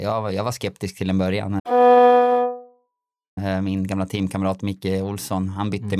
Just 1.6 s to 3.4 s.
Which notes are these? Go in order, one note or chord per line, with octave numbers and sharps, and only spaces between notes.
B3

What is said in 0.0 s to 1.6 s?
Jag, jag var skeptisk till en början.